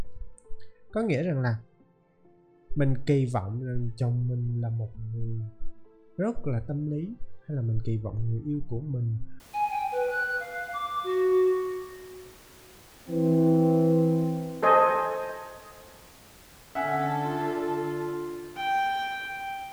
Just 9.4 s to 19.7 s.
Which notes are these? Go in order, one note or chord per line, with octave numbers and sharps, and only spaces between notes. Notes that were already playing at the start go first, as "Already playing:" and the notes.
G#5
G5
B4
F#6
F5
D6
F#4
E3 C4
A4 C5 D#5 G#5
D3 C#4 A4 E5 F#5 G#5
F4
G5